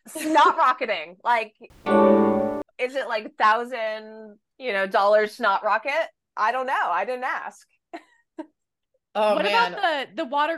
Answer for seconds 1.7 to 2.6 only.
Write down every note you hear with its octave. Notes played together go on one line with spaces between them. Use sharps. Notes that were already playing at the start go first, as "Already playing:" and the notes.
A2 G#3 D4 F#4 G4 C#5 F#5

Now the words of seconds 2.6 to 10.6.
is it like thousand, you know, dollars snot rocket? I don't know. I didn't ask. Oh what man, about the the water